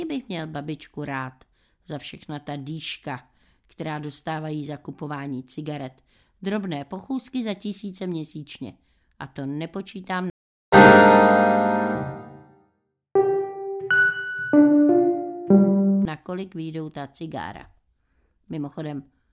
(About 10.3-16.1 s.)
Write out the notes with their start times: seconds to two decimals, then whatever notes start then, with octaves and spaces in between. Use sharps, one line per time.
10.73 G#2 G3 A#3 D4 D#4
13.15 G4
13.91 F#6
14.53 D4
14.89 F4
15.50 G3